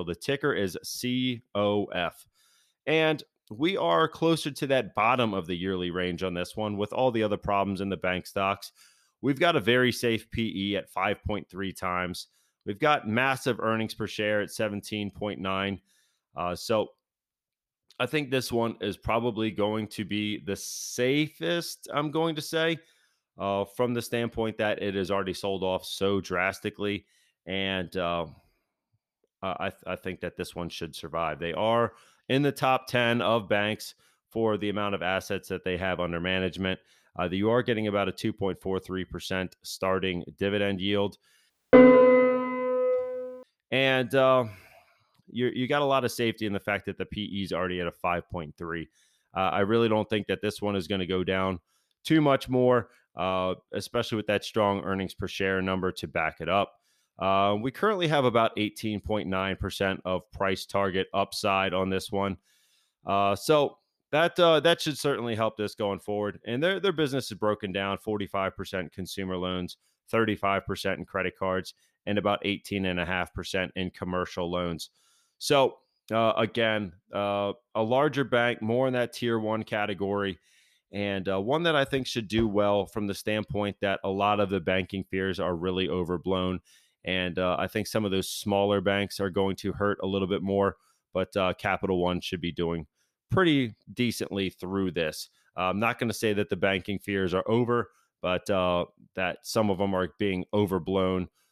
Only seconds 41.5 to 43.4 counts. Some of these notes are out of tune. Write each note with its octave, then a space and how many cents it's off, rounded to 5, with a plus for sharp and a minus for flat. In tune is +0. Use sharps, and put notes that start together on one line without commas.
B3 +40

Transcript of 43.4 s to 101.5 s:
And uh, you you got a lot of safety in the fact that the PE is already at a 5.3. Uh, I really don't think that this one is going to go down too much more, uh, especially with that strong earnings per share number to back it up. Uh, we currently have about 18.9% of price target upside on this one. Uh, so that uh, that should certainly help this going forward. And their their business is broken down: 45% consumer loans, 35% in credit cards, and about 18.5% in commercial loans. So uh, again, uh, a larger bank, more in that tier one category, and uh, one that I think should do well from the standpoint that a lot of the banking fears are really overblown and uh, I think some of those smaller banks are going to hurt a little bit more, but uh, Capital One should be doing pretty decently through this. I'm not going to say that the banking fears are over, but uh, that some of them are being overblown